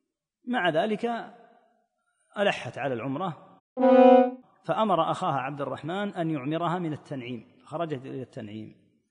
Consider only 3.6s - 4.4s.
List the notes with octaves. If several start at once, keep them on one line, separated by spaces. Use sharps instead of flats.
B3 C4